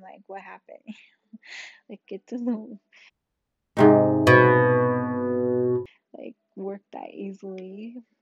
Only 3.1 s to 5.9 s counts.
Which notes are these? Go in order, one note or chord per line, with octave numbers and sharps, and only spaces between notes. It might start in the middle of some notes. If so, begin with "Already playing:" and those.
G#2 C3 D#4
B2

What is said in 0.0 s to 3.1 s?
Like, what happened? like, it doesn't